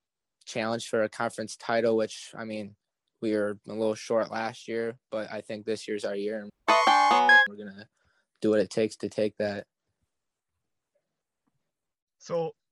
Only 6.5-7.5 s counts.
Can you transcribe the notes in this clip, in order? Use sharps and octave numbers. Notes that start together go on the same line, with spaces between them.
A4 B4 D#5 E5 C6 C#6
D4 G5 G#5
F#3 B3
C5 G#6